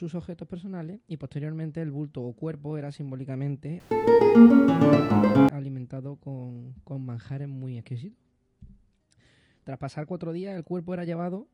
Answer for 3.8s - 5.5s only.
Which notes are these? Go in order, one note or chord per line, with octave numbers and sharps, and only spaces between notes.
A4
A#4
G#4
A#3
C#4
E3
D3
E5
G#2
C5
C#3